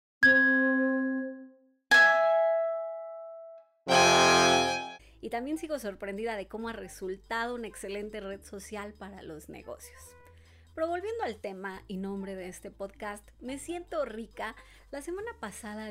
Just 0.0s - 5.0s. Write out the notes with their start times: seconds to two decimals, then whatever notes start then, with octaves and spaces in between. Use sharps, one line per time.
0.23 C4 G#6
1.91 E5 G#5
3.89 F2 C3 F3 G5 G#5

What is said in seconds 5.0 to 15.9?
Y también sigo sorprendida de cómo ha resultado una excelente red social para los negocios. Pero volviendo al tema y nombre de este podcast, me siento rica. La semana pasada